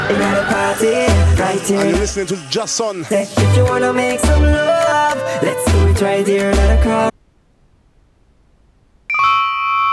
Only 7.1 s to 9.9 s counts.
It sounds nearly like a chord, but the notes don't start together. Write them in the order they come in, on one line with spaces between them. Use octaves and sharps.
D7 D#6 C#6 E6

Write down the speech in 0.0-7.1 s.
at a party, right here. And here. you're listening to Just Son. Say, if you wanna make some love, let's do it right here in the car.